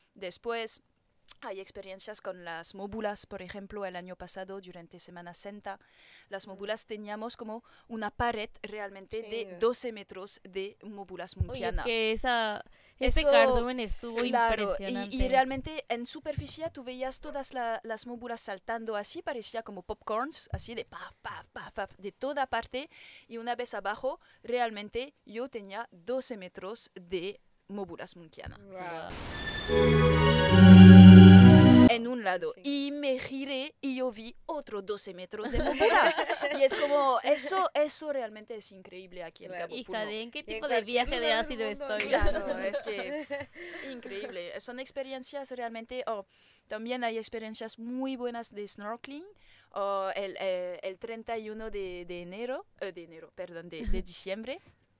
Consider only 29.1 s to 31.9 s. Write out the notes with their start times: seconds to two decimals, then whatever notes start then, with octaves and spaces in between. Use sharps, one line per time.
29.28 A6
29.65 D#2 G#4 B4 C#6
30.07 C#5 A#5 F#6 G#6
30.46 G2 F#3 G5 F6 F#6 G#6
31.35 B2 D#4 B5